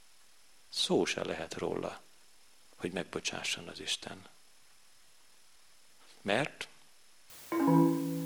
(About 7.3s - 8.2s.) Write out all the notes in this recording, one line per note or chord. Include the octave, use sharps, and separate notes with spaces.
E4
C#4
E3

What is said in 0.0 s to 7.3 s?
Szó se lehet róla, hogy megbocsásson az Isten. Mert,